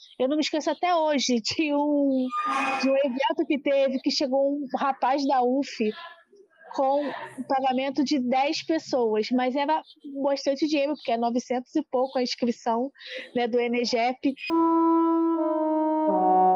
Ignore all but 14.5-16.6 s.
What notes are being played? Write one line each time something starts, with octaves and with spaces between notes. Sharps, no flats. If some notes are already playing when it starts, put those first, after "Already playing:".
Already playing: E4
D#4
F#3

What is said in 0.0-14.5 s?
eu não me esqueço até hoje de um, de um evento que teve que chegou um rapaz da UF com o pagamento de 10 pessoas, mas era bastante dinheiro, porque é 900 e pouco a inscrição né, do Enegep.